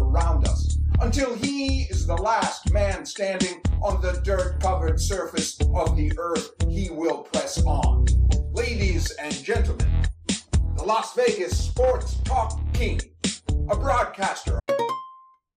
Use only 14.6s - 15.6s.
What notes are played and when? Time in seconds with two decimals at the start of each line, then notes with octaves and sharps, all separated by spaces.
14.69 C#5
14.79 A#4
14.89 C6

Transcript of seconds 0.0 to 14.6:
around us, until he is the last man standing on the dirt covered surface of the earth, he will press on. Ladies and gentlemen, the Las Vegas Sports Talk King, a broadcaster,